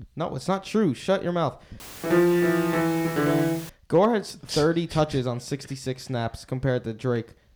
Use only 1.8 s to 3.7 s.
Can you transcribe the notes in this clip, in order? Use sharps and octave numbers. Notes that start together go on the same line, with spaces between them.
E3
F3
E3
E3
E3
D3
E3